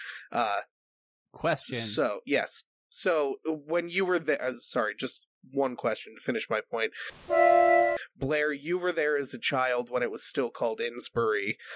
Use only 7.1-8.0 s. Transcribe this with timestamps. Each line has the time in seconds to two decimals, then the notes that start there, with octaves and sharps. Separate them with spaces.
7.30 F4 D5 E5 F5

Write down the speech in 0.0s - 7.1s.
Uh, Question. so yes. So when you were there, uh, sorry, just one question to finish my point.